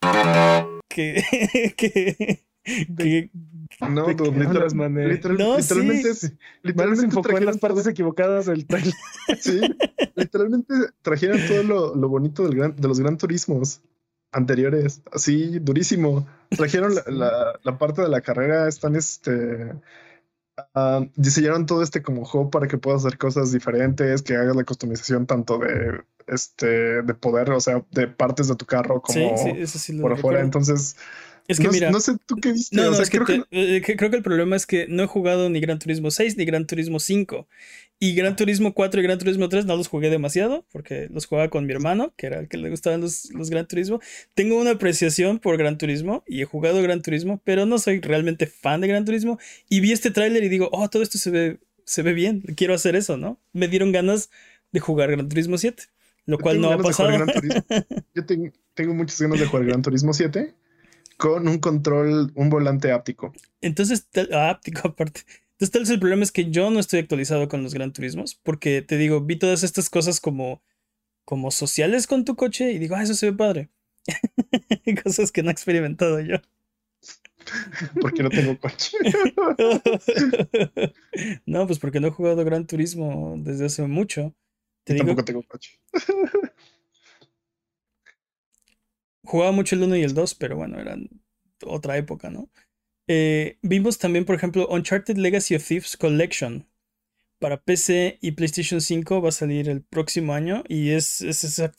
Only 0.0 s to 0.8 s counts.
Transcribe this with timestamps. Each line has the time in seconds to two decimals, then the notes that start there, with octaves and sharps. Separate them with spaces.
0.03 F2
0.13 G#2
0.23 E2
0.34 E2